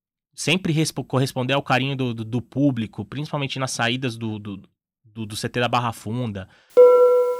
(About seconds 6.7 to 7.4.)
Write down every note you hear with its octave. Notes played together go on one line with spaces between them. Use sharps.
B4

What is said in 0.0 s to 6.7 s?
sempre corresponder ao carinho do, do, do, público, principalmente nas saídas do, do, do, CT da Barra Funda,